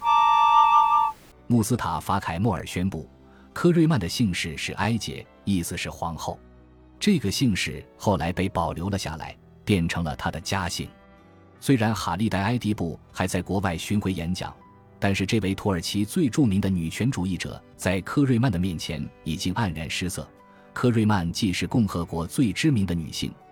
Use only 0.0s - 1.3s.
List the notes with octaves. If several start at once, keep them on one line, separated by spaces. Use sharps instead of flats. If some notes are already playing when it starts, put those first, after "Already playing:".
A5 A#5 D6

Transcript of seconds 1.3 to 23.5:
穆斯塔法凯莫尔宣布，科瑞曼的姓氏是埃杰，意思是皇后。这个姓氏后来被保留了下来，变成了他的家姓。虽然哈利代埃迪布还在国外巡回演讲，但是这位土耳其最著名的女权主义者在科瑞曼的面前已经黯然失色。科瑞曼既是共和国最知名的女性，